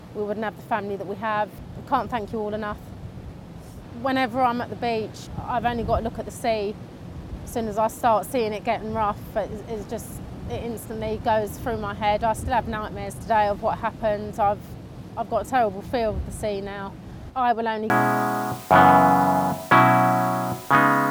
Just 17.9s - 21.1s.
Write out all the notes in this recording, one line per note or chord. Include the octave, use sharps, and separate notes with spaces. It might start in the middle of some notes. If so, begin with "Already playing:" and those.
Already playing: B2 G#3 C#4 E4
F#2 C#3 E3 B3
B2 F#3 C#4 E4
C#3 G#3 B3 D#4